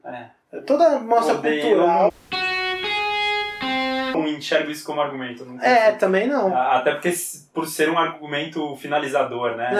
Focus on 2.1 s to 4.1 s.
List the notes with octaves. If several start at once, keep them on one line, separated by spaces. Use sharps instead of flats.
F#4
G#4
C4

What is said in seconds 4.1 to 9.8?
Eu não enxergo isso como argumento. É, também não. Até porque por ser um argumento finalizador, né?